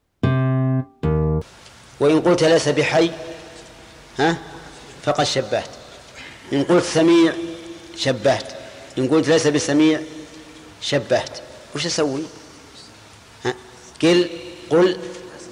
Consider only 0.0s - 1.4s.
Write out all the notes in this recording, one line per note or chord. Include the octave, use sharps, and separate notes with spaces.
C3
D#2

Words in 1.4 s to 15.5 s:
وإن قلت ليس بحي ها فقد شبهت إن قلت سميع شبهت إن قلت ليس بسميع شبهت. وش أسوي؟ ها؟ قل قل